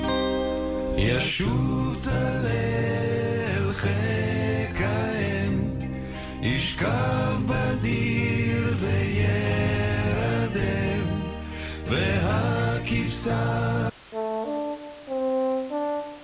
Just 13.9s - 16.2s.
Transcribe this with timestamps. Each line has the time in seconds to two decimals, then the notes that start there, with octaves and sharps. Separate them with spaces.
14.14 A3
14.45 D4
15.08 C4
15.71 D4